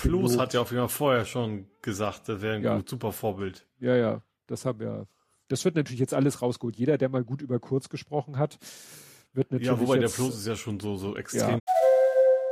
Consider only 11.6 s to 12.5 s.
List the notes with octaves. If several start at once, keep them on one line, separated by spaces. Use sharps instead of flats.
F#5
E5
C5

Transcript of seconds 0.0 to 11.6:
Der Plus hat ja auf jeden Fall vorher schon gesagt, das wäre ein ja. gut, super Vorbild. Ja, ja, das haben ja. Das wird natürlich jetzt alles rausgeholt. Jeder, der mal gut über Kurz gesprochen hat, wird natürlich. Ja, wobei jetzt, der Plus ist ja schon so, so extrem ja.